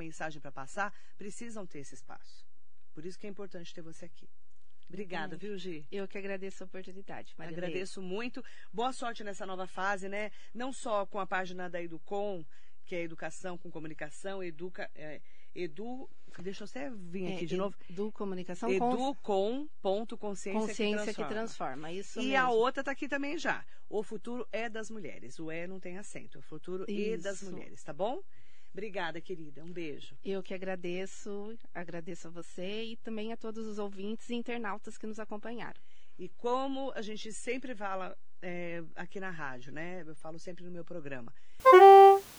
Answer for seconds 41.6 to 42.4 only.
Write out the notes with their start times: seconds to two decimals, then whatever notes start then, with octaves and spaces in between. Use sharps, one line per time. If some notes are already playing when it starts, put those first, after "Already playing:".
41.65 C5
41.72 F#4
41.79 G4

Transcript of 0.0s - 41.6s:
mensagem para passar precisam ter esse espaço. Por isso que é importante ter você aqui. Obrigada, viu, Gi? Eu que agradeço a oportunidade. Maria Agradeço muito. Boa sorte nessa nova fase, né? Não só com a página da Educom, que é educação com comunicação, educa, é, edu, deixa eu até vir aqui é, de novo. Edu Comunicação edu com ponto consciência, consciência que transforma. Que transforma isso e mesmo. a outra está aqui também já. O futuro é das mulheres. O é não tem acento. O futuro Isso. e das mulheres, tá bom? Obrigada, querida. Um beijo. Eu que agradeço, agradeço a você e também a todos os ouvintes e internautas que nos acompanharam. E como a gente sempre fala é, aqui na rádio, né? Eu falo sempre no meu programa